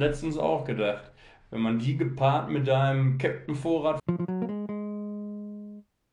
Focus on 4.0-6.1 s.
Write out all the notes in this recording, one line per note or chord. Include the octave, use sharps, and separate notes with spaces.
F3
F3
F#3
A#3
G#3
G#3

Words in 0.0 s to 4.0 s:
letztens auch gedacht. Wenn man die gepaart mit deinem Captain-Vorrat